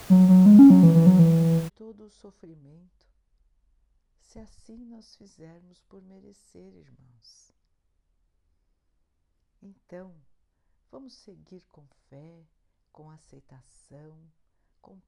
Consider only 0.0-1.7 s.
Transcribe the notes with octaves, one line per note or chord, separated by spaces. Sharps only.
F#3
F#3
G#3
C#4
F#3
E3
E3
F#3
E3